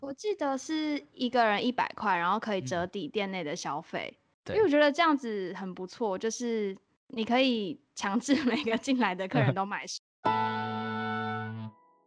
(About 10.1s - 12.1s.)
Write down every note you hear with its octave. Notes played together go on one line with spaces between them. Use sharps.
A2 A4 F#5 A5 B5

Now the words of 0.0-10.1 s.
我记得是一个人一百块，然后可以折抵店内的消费。对，因为我觉得这样子很不错，就是你可以强制 每个进来的客人都买，